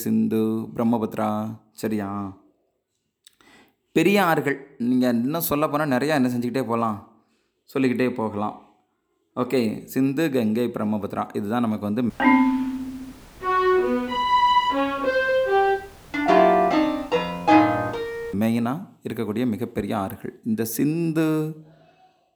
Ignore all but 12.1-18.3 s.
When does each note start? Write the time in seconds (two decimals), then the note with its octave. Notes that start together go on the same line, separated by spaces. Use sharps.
12.20 B3 C4 D4
13.42 F#4
13.80 B3
14.10 B5
14.72 C#4
15.06 C5
15.46 G4
16.14 D4
16.28 F#3 A#3 D4 E4 F4 G4
16.70 C4 D4 D#4
17.12 F2 B4 A#5
17.48 G2 A#2 D3 D4 D#4 G#5
17.93 A#4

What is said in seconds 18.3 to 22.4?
மெயினாக இருக்கக்கூடிய மிகப்பெரிய ஆறுகள். இந்த சிந்து